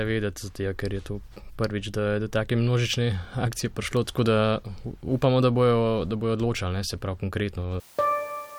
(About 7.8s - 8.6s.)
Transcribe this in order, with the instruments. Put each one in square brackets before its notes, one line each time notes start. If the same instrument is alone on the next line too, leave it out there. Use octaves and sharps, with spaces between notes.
[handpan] D5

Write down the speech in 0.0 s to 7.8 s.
vedeti, zato, ker je to prvič, da je do take množične akcije prišlo, tako da upamo, da bojo, da bojo odločali, ne, se prav konkretno,